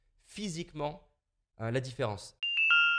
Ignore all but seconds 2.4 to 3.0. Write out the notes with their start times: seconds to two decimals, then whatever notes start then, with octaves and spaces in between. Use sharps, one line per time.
2.43 F7
2.57 E7
2.70 F6 F7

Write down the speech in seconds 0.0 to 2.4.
physiquement, hein, la différence.